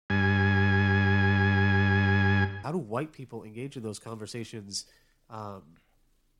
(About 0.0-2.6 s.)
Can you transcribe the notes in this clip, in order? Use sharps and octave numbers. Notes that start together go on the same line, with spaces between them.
G2 G#5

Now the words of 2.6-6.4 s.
How do white people engage in those conversations um,